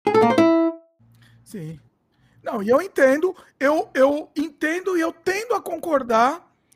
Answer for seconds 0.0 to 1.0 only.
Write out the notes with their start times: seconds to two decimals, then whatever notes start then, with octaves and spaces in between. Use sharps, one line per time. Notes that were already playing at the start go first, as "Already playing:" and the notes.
0.07 G#4
0.14 A4
0.22 A#3
0.30 C5
0.38 E4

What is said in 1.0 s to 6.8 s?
Sim. Não, e eu entendo, eu, eu entendo e eu tendo a concordar,